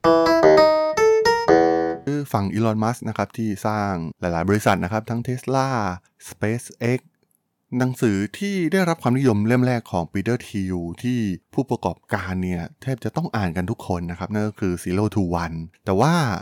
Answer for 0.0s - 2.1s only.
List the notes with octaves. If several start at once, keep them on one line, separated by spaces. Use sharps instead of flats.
E3
E4
D#2
D#4
A4
A#4
E2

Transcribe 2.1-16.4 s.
ฝั่งอีลอนมัสก์นะครับที่สร้างหลายๆ บริษัทนะครับ ทั้ง Tesla SpaceX หนังสือที่ได้รับความนิยมเล่มแรกของปีเตอร์ทิลที่ ผู้ประกอบการเนี่ย แทบจะต้องอ่านกันทุกคนนะครับ นั่นก็คือ Zero to One แต่ว่า